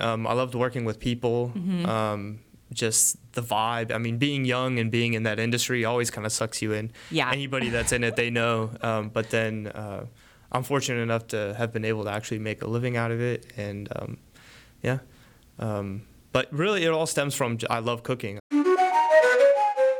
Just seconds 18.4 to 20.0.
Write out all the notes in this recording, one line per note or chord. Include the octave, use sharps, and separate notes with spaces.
D4
F#4
F#5
A#5
D#5
B4
C#5
G#5
C5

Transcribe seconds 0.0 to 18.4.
Um, I loved working with people. Mm-hmm. Um, just the vibe. I mean, being young and being in that industry always kind of sucks you in. Yeah. Anybody that's in it, they know. Um, but then uh, I'm fortunate enough to have been able to actually make a living out of it, and um, yeah. Um, but really, it all stems from I love cooking.